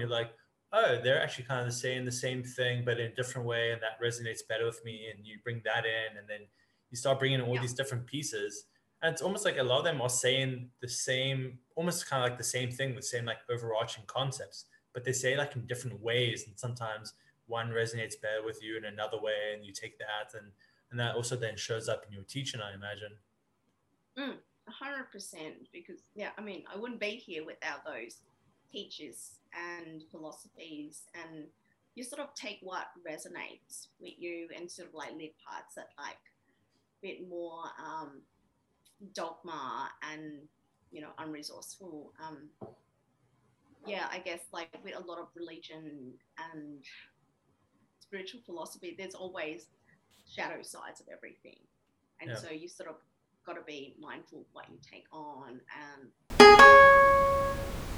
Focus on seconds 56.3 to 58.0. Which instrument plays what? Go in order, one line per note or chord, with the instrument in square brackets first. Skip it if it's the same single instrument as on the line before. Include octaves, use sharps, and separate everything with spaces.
[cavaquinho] G#4
C#5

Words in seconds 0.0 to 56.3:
You're like, oh, they're actually kind of saying the same thing, but in a different way, and that resonates better with me. And you bring that in, and then you start bringing in all Yeah. these different pieces and it's almost like a lot of them are saying the same almost kind of like the same thing the same like overarching concepts but they say like in different ways and sometimes one resonates better with you in another way and you take that and and that also then shows up in your teaching i imagine. Hundred percent because yeah i mean i wouldn't be here without those teachers and philosophies and you sort of take what resonates with you and sort of like leave parts that like a bit more um, dogma and you know unresourceful um, yeah i guess like with a lot of religion and spiritual philosophy there's always shadow sides of everything and Yeah. so you sort of got to be mindful of what you take on and